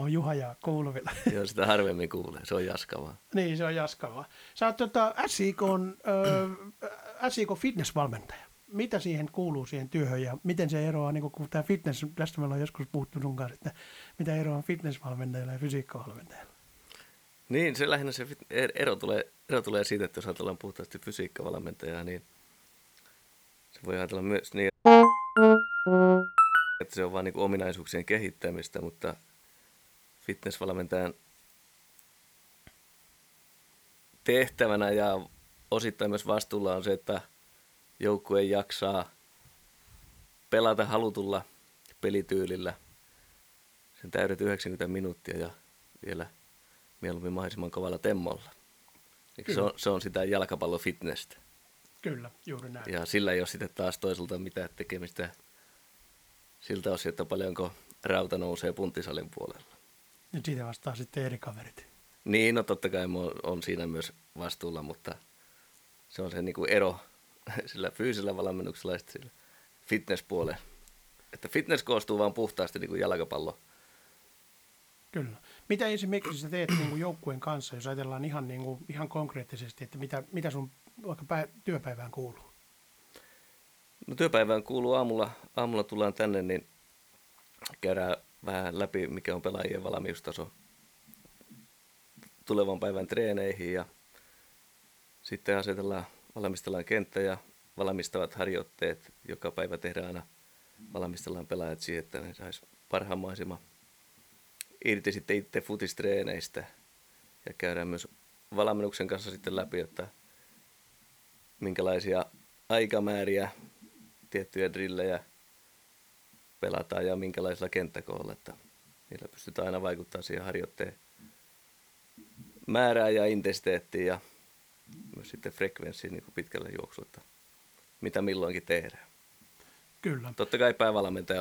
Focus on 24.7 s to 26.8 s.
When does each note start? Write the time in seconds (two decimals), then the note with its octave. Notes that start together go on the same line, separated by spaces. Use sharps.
24.86 A#3 G#5
25.03 C6
25.37 A3 F6
25.87 F#3
26.38 E6
26.55 F#6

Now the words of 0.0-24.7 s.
on Juha Jaakko Ulvila? Joo, sitä harvemmin kuulee. Se on Jaska vaan. niin, se on Jaska vaan. Sä oot tota, SIK, on, äh, SIK fitnessvalmentaja. Mitä siihen kuuluu siihen työhön ja miten se eroaa, niin kun tämä fitness, tästä meillä on joskus puhuttu sun kanssa, että mitä eroa on fitnessvalmentajalla ja fysiikkavalmentajalla? Niin, se lähinnä se ero tulee, ero tulee siitä, että jos ajatellaan puhtaasti fysiikkavalmentajaa, niin se voi ajatella myös niin,